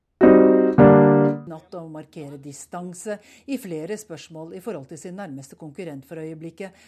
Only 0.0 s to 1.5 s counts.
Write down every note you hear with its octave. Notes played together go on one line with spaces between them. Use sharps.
G3 C4 D#4 F#4
D3 G3 A#3 D4